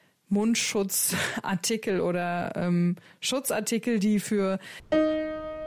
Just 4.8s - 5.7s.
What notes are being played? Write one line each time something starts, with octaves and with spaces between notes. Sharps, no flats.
D#4